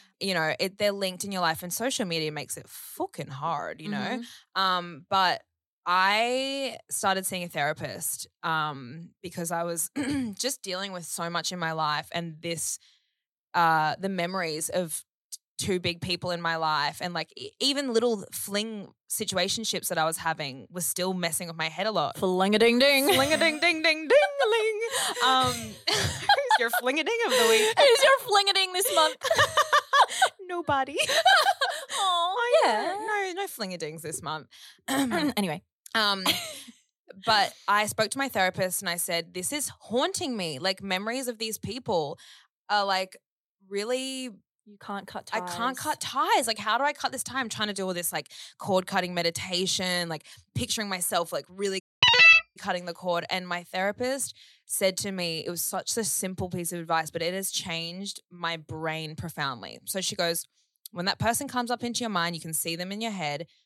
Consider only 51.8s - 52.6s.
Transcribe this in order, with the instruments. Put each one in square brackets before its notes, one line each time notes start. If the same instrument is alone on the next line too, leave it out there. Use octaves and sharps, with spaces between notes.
[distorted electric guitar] B5
A#5
B4
E5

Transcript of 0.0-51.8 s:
You know, it, they're linked in your life, and social media makes it fucking hard. You know, Mhm. um, but I started seeing a therapist um, because I was just dealing with so much in my life and this, uh, the memories of two big people in my life and like even little fling situationships that I was having was still messing with my head a lot. Fling a ding ding. Fling a ding ding ding ding a ling. Um, who's your fling a ding of the week? Who's your fling a ding this month? Nobody. oh, yeah. No, no fling a dings this month. anyway, Um, but I spoke to my therapist and I said, This is haunting me. Like, memories of these people are like really, you can't cut ties. I can't cut ties. Like, how do I cut this tie? I'm trying to do all this like cord cutting meditation, like picturing myself like really